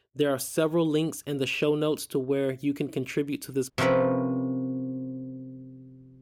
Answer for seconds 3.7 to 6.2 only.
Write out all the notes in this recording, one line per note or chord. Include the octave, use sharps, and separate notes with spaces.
C3 F3 C#4 A#4 B4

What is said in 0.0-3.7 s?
There are several links in the show notes to where you can contribute to this